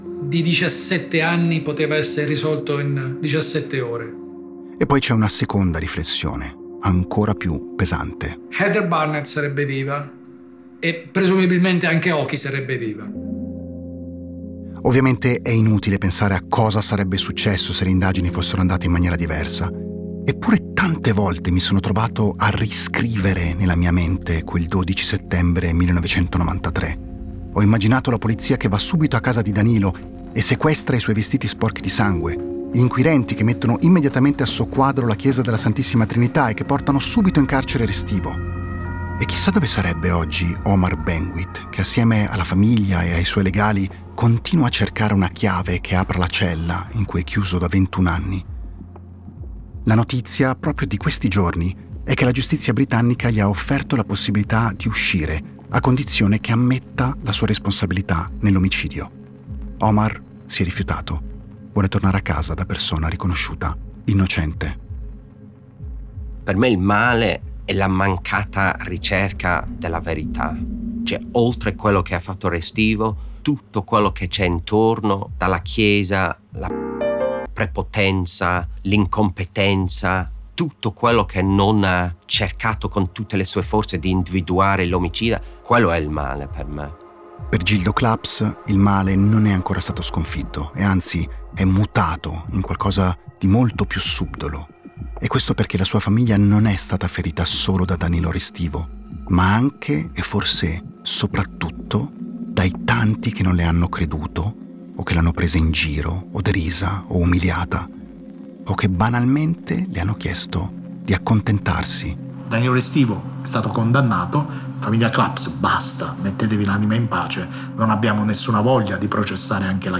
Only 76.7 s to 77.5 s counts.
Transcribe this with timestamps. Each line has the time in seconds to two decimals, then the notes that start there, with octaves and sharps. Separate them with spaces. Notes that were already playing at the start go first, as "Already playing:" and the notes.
Already playing: C2 C3 A#3 D4
77.01 D5
77.20 C5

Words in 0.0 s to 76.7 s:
di 17 anni poteva essere risolto in 17 ore. E poi c'è una seconda riflessione, ancora più pesante. Heather Barnett sarebbe viva e presumibilmente anche Oki sarebbe viva. Ovviamente è inutile pensare a cosa sarebbe successo se le indagini fossero andate in maniera diversa. Eppure tante volte mi sono trovato a riscrivere nella mia mente quel 12 settembre 1993. Ho immaginato la polizia che va subito a casa di Danilo e sequestra i suoi vestiti sporchi di sangue, gli inquirenti che mettono immediatamente a soqquadro la chiesa della Santissima Trinità e che portano subito in carcere Restivo. E chissà dove sarebbe oggi Omar Benguit, che assieme alla famiglia e ai suoi legali continua a cercare una chiave che apra la cella in cui è chiuso da 21 anni. La notizia proprio di questi giorni è che la giustizia britannica gli ha offerto la possibilità di uscire a condizione che ammetta la sua responsabilità nell'omicidio. Omar si è rifiutato. Vuole tornare a casa da persona riconosciuta innocente. Per me il male è la mancata ricerca della verità. Cioè, oltre quello che ha fatto Restivo, tutto quello che c'è intorno, dalla chiesa, la